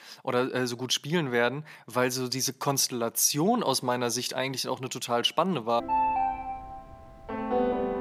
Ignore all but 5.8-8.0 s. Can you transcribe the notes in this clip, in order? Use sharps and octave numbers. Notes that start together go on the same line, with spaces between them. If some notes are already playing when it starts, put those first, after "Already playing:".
Already playing: C4 E4
A5
G5
A3 C4
G3 B3
G3 B3